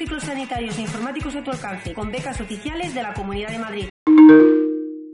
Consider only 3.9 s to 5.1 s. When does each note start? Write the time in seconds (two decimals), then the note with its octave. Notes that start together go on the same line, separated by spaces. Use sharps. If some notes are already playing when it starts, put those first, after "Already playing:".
4.07 D#4
4.18 D#4
4.29 A#4
4.40 F4